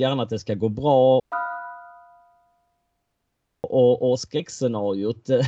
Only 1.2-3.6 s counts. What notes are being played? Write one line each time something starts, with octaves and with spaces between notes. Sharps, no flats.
F5 B5 D#6 F6 F#6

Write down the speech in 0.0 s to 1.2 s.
gärna att det ska gå bra